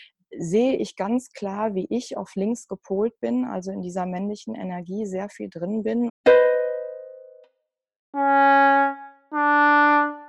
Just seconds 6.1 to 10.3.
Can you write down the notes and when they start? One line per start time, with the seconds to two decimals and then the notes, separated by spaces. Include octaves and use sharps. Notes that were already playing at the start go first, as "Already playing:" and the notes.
6.26 B4 C5 D#5
8.16 C#4
9.34 D4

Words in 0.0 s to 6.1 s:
sehe ich ganz klar, wie ich auf links gepolt bin, also in dieser männlichen Energie sehr viel drin bin.